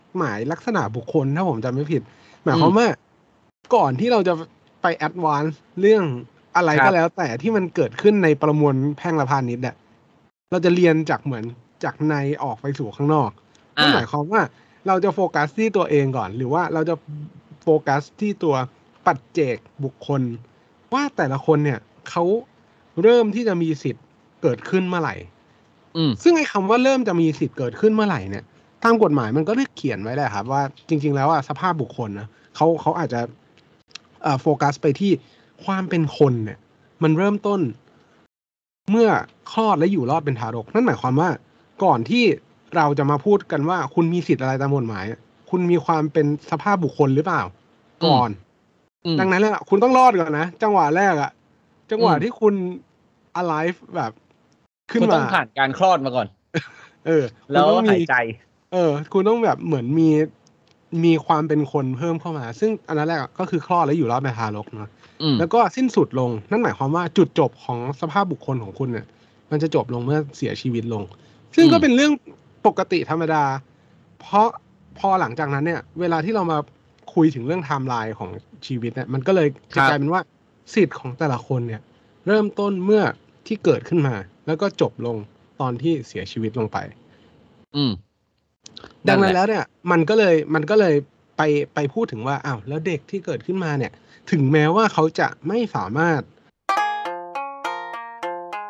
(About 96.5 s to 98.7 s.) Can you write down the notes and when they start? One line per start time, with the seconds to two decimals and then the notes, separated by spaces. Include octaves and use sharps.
96.69 G4
96.77 A#3 G#4
97.05 F3
97.35 C#4
97.64 F3 A#4
97.93 A#3
98.23 F3
98.53 G#3